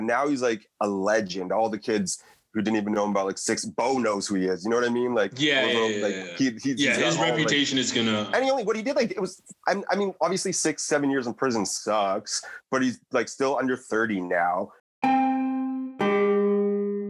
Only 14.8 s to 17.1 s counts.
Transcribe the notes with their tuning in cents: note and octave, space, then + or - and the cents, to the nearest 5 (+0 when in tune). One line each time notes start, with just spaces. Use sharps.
C4 +0 G5 +30
G#3 -40 G4 +0